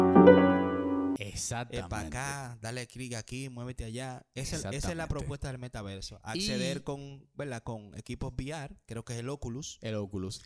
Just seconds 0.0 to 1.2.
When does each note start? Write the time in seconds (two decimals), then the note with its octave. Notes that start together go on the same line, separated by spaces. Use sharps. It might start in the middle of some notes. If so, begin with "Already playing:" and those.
Already playing: F#2 F#3 F#4 G4
0.15 F#2 D3 F#3 G4
0.27 B4
0.38 C#5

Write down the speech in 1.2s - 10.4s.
Exactamente. para acá, dale clic aquí, muévete allá. Esa, esa es la propuesta del metaverso. Acceder Y- con, ¿verdad? con equipos VR, creo que es el Oculus. El Oculus.